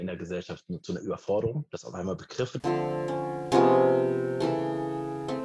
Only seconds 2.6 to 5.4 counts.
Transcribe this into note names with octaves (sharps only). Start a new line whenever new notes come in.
D3 F3 A3 C4
C#4
C3 F3 G#3 B3 C#4
C#3 E3 A3
A3 C4